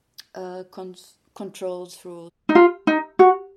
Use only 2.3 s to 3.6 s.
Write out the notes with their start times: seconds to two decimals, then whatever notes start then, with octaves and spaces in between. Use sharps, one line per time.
2.49 D#4
2.55 F4
2.87 D#4
3.19 F#4